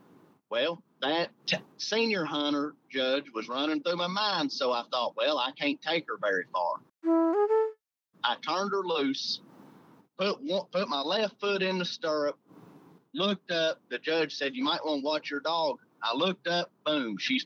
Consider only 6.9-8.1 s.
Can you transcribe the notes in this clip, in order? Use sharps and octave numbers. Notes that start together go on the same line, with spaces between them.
E4
G#4
A4